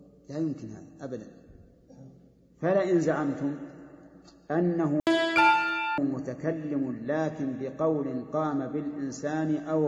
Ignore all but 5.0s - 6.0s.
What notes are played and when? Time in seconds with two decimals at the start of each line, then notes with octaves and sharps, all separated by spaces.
5.07 E4
5.36 A5 F6 D7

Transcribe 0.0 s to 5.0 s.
لا يمكن هذا أبدا. فلئن زعمتم أنه